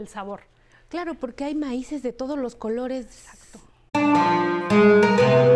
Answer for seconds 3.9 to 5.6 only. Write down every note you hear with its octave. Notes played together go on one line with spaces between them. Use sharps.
D4
F3
G#3
A#4
C3 B3